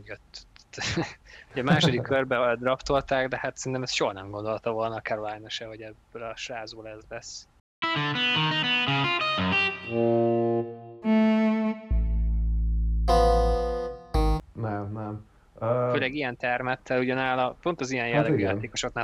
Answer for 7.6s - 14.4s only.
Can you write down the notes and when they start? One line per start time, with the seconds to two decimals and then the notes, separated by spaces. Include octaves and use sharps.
7.83 E4
7.96 D3
8.15 B3
8.36 D#3
8.51 D#4
8.64 B3
8.88 C#3
9.04 F4
9.21 D#5
9.38 F#2
9.52 G4
9.85 A#2
11.05 A3
11.91 A1
13.08 F3 B3
14.14 G#1 D#3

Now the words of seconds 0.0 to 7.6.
jött. hát ugye a második körbe draftolták, de hát szerintem ezt soha nem gondolta volna a Carolina se, hogy ebből a srázból ez lesz.